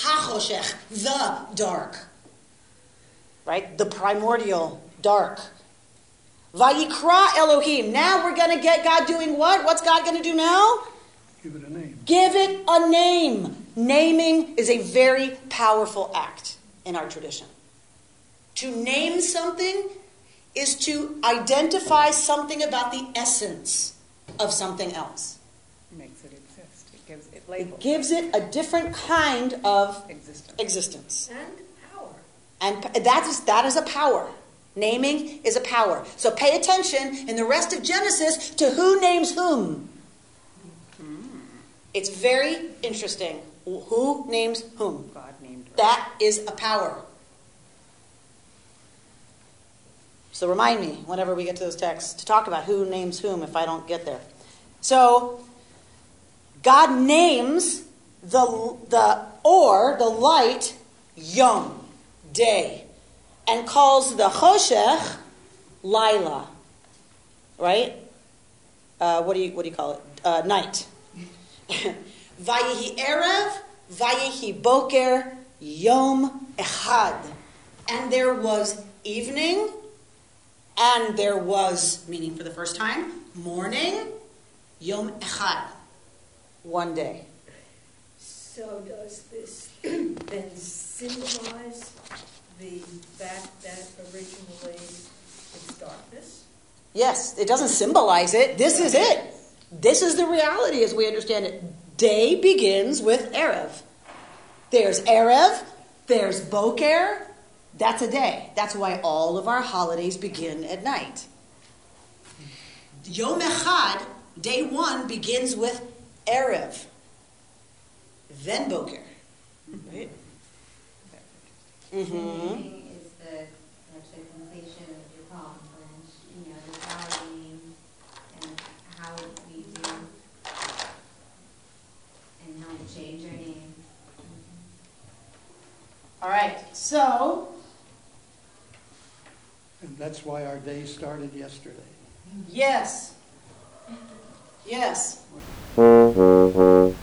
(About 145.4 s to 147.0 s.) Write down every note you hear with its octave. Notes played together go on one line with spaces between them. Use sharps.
A#2
F#2
F#2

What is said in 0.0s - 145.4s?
Hachoshech, the dark. right? The primordial dark. Vayikra Elohim. Now we're going to get God doing what? What's God going to do now? Give it a name. Give it a name. Naming is a very powerful act in our tradition. To name something is to identify something about the essence of something else. Makes it exist. It gives it It gives it a different kind of existence. existence. And power. And that is, that is a power. Naming is a power. So pay attention in the rest of Genesis to who names whom. Hmm. It's very interesting. Who names whom? God named her. That is a power. So remind me whenever we get to those texts to talk about who names whom if I don't get there. So God names the the or the light yom day and calls the choshech lila. Right? Uh, what do you what do you call it? Uh, night. Vayehi erev, vayehi boker, yom echad. And there was evening, and there was, meaning for the first time, morning, yom echad. One day. So does this then symbolize the fact that originally it's darkness? Yes, it doesn't symbolize it. This is it. This is the reality as we understand it. Day begins with Erev. There's Erev, there's Boker. That's a day. That's why all of our holidays begin at night. Yom Echad, day one, begins with Erev, then Boker. Right? Mm-hmm. Is the, completion of your poem, when, you know, the vowing and how we do, and change your name. All right, so, And that's why our day started yesterday. yes. Yes.